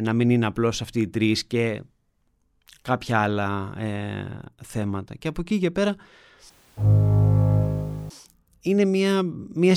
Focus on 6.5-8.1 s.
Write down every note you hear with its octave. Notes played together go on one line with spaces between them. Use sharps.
G#1 G#2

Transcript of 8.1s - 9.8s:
είναι μια, μια